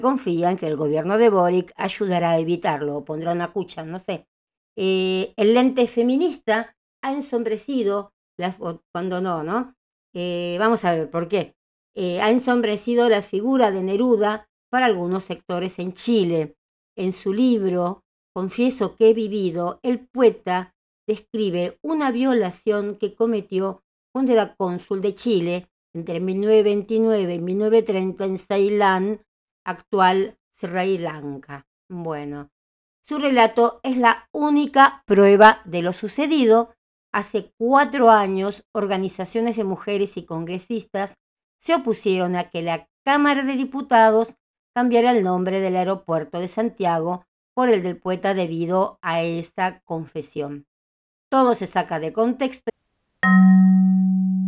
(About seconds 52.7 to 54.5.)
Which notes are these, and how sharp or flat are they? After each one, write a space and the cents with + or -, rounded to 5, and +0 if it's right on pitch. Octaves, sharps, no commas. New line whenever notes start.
F#3 +30 C6 +0 E6 -45